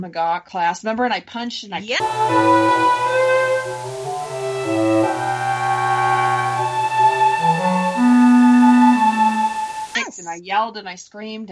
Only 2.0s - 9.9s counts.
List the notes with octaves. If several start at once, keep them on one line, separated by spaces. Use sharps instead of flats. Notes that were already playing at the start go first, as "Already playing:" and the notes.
Already playing: B2 A4
A2 B4
B2 B4
A2
B2
C5
B2
B2
C3
D3
C3 E5
A2
B2 G5
B2 A5
B2
C3
E3
F#3
B3
A5
A3